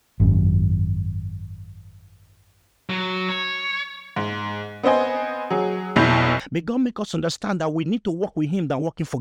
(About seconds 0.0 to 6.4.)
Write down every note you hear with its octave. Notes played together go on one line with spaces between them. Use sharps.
G#1 F#2
F#3
C#5
G#2
B3 C4 C5 D#5 G#5
F#3 G#4
F1 B1 B2 E4 G6 F7